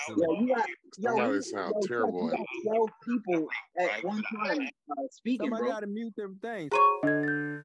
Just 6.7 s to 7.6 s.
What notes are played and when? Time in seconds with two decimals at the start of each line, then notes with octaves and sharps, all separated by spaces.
6.71 F#4 G#4 C5 C#5 A#5 D#7
7.03 D3 D#5 G#6
7.23 G6 A6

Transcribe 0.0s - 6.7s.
Too Yo, many. you got, yo, Somebody you, sound yo, terrible. You got twelve people at one time uh, speaking, Somebody got to mute their thing.